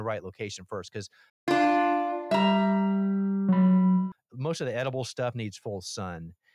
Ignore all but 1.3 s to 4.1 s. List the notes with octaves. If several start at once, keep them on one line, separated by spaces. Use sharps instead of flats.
D4 F4
G3 E5 A#5
F#3 B5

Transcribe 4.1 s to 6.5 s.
most of the edible stuff needs full sun.